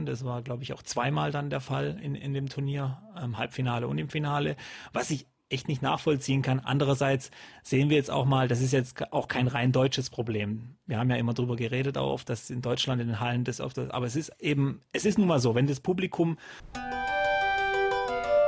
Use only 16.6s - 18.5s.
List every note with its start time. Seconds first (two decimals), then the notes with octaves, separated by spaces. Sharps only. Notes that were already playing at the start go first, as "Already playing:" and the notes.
16.75 B3 G5
16.92 B4
17.07 D4
17.24 B4
17.41 G4
17.58 G4
17.74 B4
17.91 B4
18.08 B3 F5
18.24 D4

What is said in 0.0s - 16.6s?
Das war, glaube ich, auch zweimal dann der Fall in, in dem Turnier, im Halbfinale und im Finale. Was ich echt nicht nachvollziehen kann. Andererseits sehen wir jetzt auch mal, das ist jetzt auch kein rein deutsches Problem. Wir haben ja immer drüber geredet auch, dass in Deutschland in den Hallen das oft, aber es ist eben, es ist nun mal so, wenn das Publikum